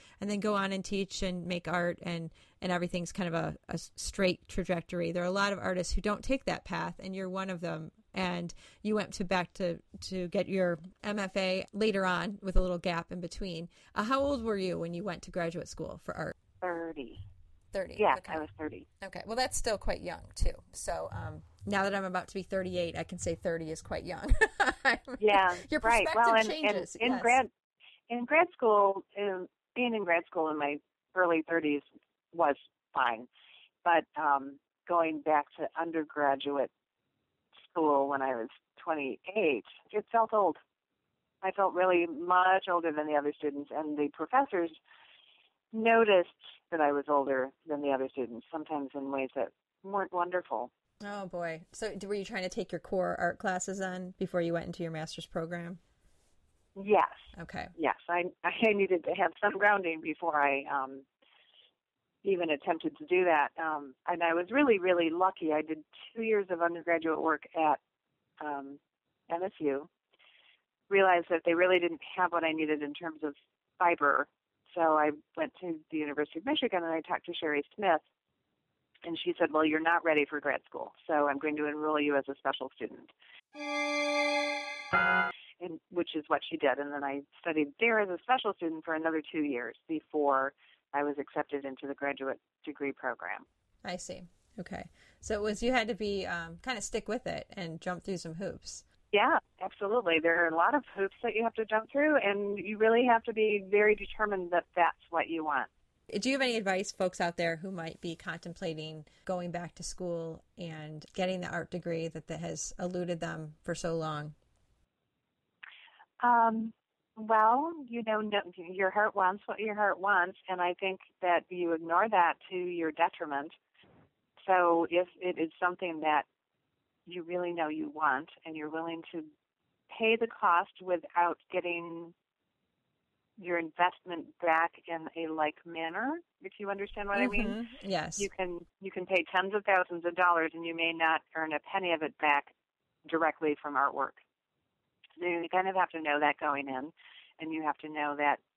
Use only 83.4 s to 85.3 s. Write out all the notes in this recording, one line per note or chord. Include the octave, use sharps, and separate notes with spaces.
D4 G#5 D6 C7
F#3 G#4 B4 F5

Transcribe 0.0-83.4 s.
and then go on and teach and make art and, and everything's kind of a, a straight trajectory. There are a lot of artists who don't take that path and you're one of them. And you went to back to, to get your MFA later on with a little gap in between. Uh, how old were you when you went to graduate school for art? 30. 30. Yeah, okay. I was 30. Okay. Well, that's still quite young, too. So um, now that I'm about to be 38, I can say 30 is quite young. yeah. Your perspective right. well, and, changes. And in, yes. grad, in grad school, in, being in grad school in my early 30s was fine. But um, going back to undergraduate school when I was 28, it felt old. I felt really much older than the other students, and the professors noticed that I was older than the other students, sometimes in ways that weren't wonderful. Oh boy! So were you trying to take your core art classes then before you went into your master's program? Yes. Okay. Yes, I I needed to have some grounding before I um, even attempted to do that. Um, and I was really really lucky. I did two years of undergraduate work at um, MSU. Realized that they really didn't have what I needed in terms of fiber so I went to the University of Michigan and I talked to Sherri Smith, and she said, "Well, you're not ready for grad school, so I'm going to enroll you as a special student."